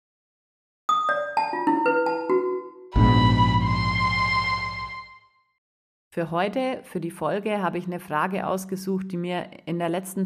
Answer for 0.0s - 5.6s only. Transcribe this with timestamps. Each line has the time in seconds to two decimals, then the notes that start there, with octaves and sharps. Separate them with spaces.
0.89 D#6
1.09 D5
1.37 A5
1.53 F4
1.67 E4
1.86 B4
2.06 A5
2.30 F#4
2.96 A#1 G#2 B2 B5
3.64 C6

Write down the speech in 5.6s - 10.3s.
Für heute, für die Folge, habe ich eine Frage ausgesucht, die mir in der letzten